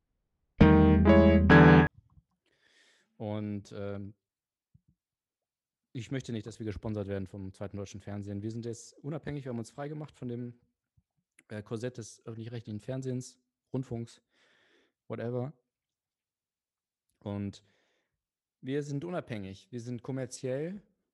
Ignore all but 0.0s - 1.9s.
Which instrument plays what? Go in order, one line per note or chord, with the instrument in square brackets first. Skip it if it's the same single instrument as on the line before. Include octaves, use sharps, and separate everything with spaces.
[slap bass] E2 G3 A3 [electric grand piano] D#3
[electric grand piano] G#3 E4 C#5
[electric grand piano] E2 D3 G#6 [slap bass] E3 G3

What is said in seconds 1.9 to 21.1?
Und ähm, ich möchte nicht, dass wir gesponsert werden vom zweiten deutschen Fernsehen. Wir sind jetzt unabhängig, wir haben uns freigemacht von dem äh, Korsett des öffentlich-rechtlichen Fernsehens, Rundfunks, whatever. Und wir sind unabhängig, wir sind kommerziell,